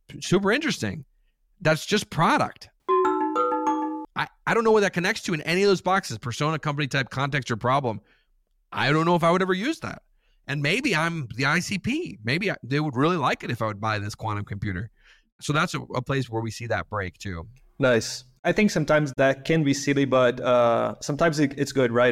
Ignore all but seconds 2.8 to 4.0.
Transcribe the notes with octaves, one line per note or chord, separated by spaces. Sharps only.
F#4
D#4 E6
D#4
B4 D#6
D#4
D#4 D6
D#4